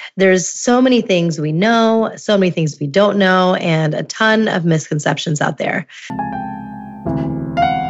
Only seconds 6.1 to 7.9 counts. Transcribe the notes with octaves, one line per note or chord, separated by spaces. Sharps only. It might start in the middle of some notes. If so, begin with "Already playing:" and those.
Already playing: C#2 C3 F3 A5
G#5
G5
E1 D2 C3 E3
F5
F#5